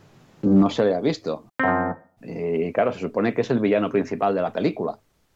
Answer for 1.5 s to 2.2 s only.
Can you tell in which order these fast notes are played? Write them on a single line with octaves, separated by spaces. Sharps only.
C4 F#2 F3